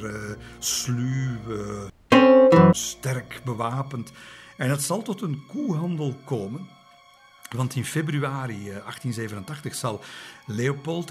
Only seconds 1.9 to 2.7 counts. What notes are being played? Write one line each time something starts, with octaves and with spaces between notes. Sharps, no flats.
C4 C#4 C5
F#2 E3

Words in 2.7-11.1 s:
sterk bewapend. En het zal tot een koehandel komen. Want in februari 1887 eh, zal Leopold,